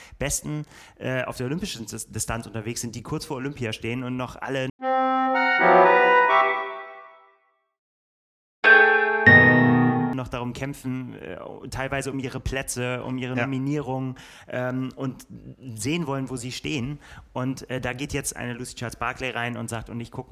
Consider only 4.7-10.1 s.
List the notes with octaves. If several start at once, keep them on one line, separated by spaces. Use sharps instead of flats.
C4
F#5 A#5 F6
F3 F#3 B3 E4 G4
B4 A#5
G4 E5 C#6 D6
A3 G#4 G5
B2 D#3 B3 A#6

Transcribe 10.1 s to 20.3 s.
noch darum kämpfen, äh, teilweise um ihre Plätze, um ihre ja. Nominierung ähm, und sehen wollen, wo sie stehen. Und äh, da geht jetzt eine Lucy Charles Barclay rein und sagt, und ich guck